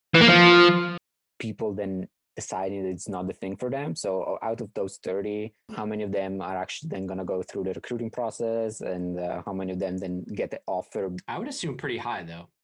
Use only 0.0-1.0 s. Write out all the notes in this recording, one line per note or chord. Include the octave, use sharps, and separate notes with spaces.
E3
A#3
F3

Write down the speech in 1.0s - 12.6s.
people then deciding that it's not the thing for them. So out of those 30, how many of them are actually then going to go through the recruiting process and uh, how many of them then get the offer? I would assume pretty high though.